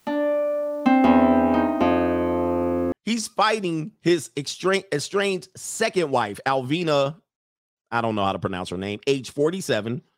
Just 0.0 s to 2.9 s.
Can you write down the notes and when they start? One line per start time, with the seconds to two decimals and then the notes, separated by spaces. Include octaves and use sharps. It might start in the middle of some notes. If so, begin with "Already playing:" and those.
0.07 D4
0.86 C4
1.04 E2
1.54 D#4
1.80 F2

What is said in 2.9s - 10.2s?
He's fighting his estranged, second wife, Alvina. I don't know how to pronounce her name, age 47.